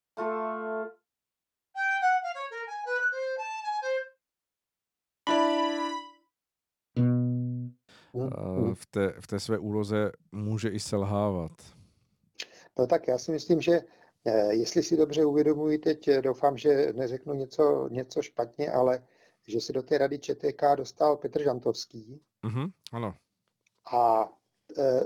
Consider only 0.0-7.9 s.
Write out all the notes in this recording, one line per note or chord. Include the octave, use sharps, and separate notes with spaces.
A3 F4 A4 E5
G5
F#5
F5
C#5
A#4
G#5
B4
F#6
C5
A5
G#5
C5
D4 E4 D5 B5
B2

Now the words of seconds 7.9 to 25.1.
uh, v, té, v té své úloze může i selhávat. No tak já si myslím, že eh, jestli si dobře uvědomuji, teď eh, doufám, že neřeknu něco, něco špatně, ale že se do té rady ČTK dostal Petr Žantovský. Uh-huh, ano. A uh,